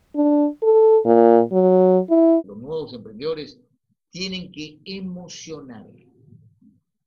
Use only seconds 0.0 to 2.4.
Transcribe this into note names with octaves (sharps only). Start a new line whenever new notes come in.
D4
A4
A#2
F#3
E4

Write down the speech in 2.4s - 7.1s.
los nuevos emprendedores, tienen que emocionar.